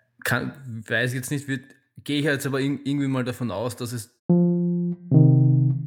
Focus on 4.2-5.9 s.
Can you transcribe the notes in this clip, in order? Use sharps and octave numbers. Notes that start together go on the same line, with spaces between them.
F3
C3 D#3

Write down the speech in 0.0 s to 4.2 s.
kann, weiß jetzt nicht, gehe ich jetzt aber ir- irgendwie mal davon aus, dass es,